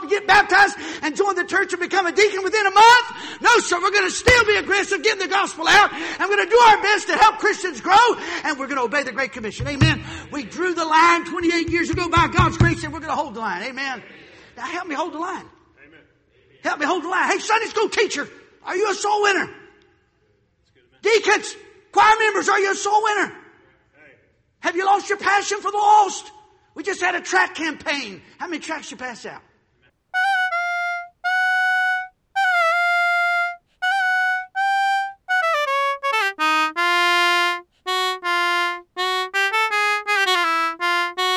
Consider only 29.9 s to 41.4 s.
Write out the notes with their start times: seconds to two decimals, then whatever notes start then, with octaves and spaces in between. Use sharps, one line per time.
30.15 F#5
30.25 G5
30.35 F#5
30.52 F5
31.25 F#5
32.36 G5
32.45 F#5
32.54 F5
32.63 E5
32.72 F5
33.82 F#5
33.92 G5
34.02 F#5
34.56 G5
35.30 F#5
35.42 E5
35.54 D5
35.67 C#5
36.03 C#5
36.12 A4
36.22 G4
36.40 D#4
36.77 F4
37.87 F#4
38.24 F4
38.97 F#4
39.34 G4
39.53 A4
39.71 G#4
40.08 G#4
40.17 G4
40.26 F#4
40.35 F4
40.44 E4
40.81 F4
41.18 F#4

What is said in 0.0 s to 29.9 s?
and get baptized and join the church and become a deacon within a month. No, sir. We're going to still be aggressive getting the gospel out. I'm going to do our best to help Christians grow and we're going to obey the Great Commission. Amen. We drew the line 28 years ago by God's grace and we're going to hold the line. Amen. Now help me hold the line. Amen. Help me hold the line. Hey, Sunday school teacher, are you a soul winner? Deacons, choir members, are you a soul winner? Have you lost your passion for the lost? We just had a track campaign. How many tracks you pass out?